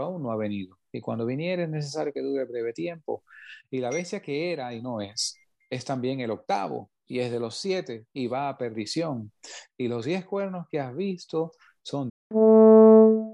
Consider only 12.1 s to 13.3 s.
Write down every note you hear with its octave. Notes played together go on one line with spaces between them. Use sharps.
A3